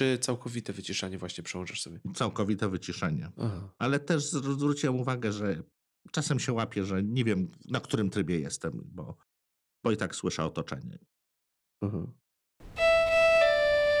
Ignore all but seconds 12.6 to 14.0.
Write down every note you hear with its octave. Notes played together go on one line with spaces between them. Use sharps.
E5
E5
D5